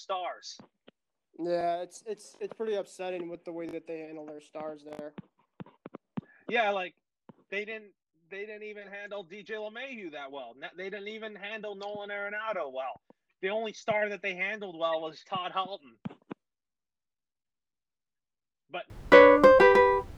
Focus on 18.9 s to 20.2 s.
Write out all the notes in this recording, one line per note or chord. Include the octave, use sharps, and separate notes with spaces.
D4 B4 C#5
C5
G4 B4
B4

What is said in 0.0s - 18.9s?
stars. Yeah, it's it's it's pretty upsetting with the way that they handle their stars there. Yeah, like they didn't they didn't even handle DJ LeMahieu that well. They didn't even handle Nolan Arenado well. The only star that they handled well was Todd Helton. But